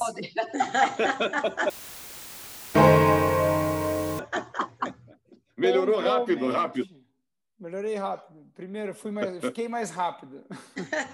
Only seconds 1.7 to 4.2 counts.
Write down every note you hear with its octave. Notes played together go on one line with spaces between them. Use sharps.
F#1 D#3 A3 D#4 C5 G#5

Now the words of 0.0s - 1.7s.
Pode.